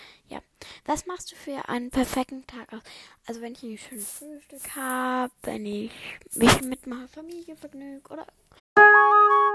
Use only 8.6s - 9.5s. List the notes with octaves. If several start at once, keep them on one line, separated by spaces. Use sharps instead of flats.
G#4 G#5
C#6
D#6
C#6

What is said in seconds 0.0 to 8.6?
Ja. Was machst du für einen perfekten Tag aus? Also wenn ich ein schönes Frühstück habe, wenn ich mich mit meiner Familie vergnüge oder